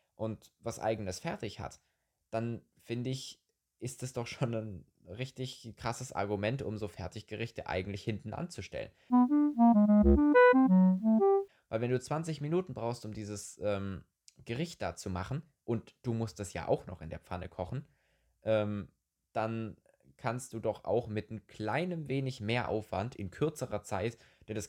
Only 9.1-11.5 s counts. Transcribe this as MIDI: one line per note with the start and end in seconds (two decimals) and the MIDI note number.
9.11 9.24 59
9.30 9.48 62
9.56 9.74 58
9.74 9.84 56
9.88 10.00 56
10.03 10.14 37
10.17 10.29 62
10.35 10.50 71
10.53 10.68 60
10.68 10.93 54
11.02 11.20 57
11.20 11.38 67